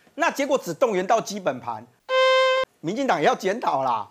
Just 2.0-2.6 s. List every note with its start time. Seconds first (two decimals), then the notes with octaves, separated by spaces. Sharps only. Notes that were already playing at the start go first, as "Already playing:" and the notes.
2.11 C5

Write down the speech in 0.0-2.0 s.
那结果只动员到基本盘，